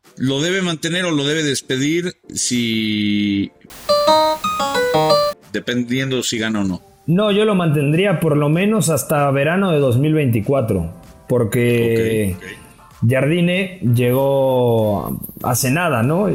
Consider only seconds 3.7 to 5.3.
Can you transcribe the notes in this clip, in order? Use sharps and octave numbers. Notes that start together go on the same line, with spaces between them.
D5
D#4
D#6
C#4
B4
D#3
D5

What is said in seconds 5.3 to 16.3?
dependiendo si gana o no? No, yo lo mantendría por lo menos hasta verano de 2024. Porque. Jardine llegó hace nada, ¿no?